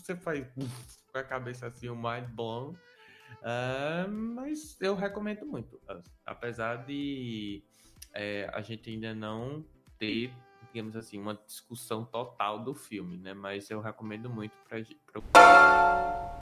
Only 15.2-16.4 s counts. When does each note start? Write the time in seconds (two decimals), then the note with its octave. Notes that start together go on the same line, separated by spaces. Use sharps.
15.35 F#3 D4 A4 F5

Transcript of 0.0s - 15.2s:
você faz com a cabeça assim, o mind blown. Uh, mas eu recomendo muito, apesar de é, a gente ainda não ter, digamos assim, uma discussão total do filme, né? Mas eu recomendo muito para